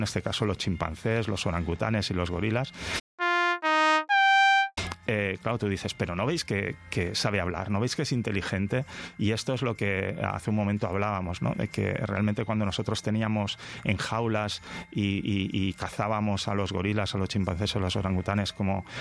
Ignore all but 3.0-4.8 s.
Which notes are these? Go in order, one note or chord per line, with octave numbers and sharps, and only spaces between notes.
F4
D#4
G5